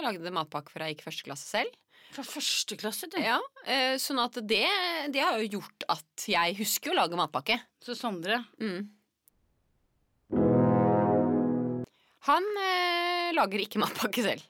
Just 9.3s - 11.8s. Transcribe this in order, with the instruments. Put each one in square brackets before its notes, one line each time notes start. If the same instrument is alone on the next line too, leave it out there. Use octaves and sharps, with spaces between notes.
[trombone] G#2 [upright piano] B2 E3